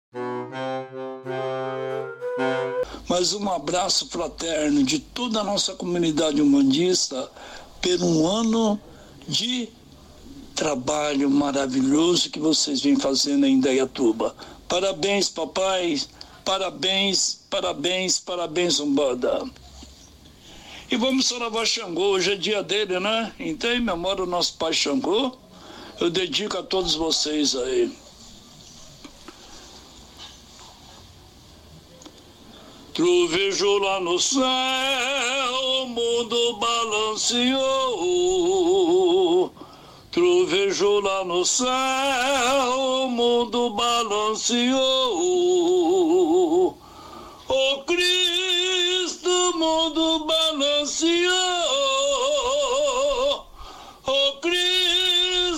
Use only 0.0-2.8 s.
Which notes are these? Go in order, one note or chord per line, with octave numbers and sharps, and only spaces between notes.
B2 D4
D#4
C3
C3
C3 F#4
G#4
G4
G#4
A4
A4
A#4
B4
C3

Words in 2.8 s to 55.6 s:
mas um abraço fraterno de toda a nossa comunidade umbandista por um ano de trabalho maravilhoso que vocês vêm fazendo em Indaiatuba. Parabéns, papai. Parabéns, parabéns, parabéns, Umbanda. E vamos Saravá Xangô, hoje é dia dele, né? Então, em memória do nosso pai Xangô, eu dedico a todos vocês aí. Trovejo lá no céu, o mundo balanceou. Trovejo lá no céu, o mundo balanceou. O Cristo, o mundo balanceou.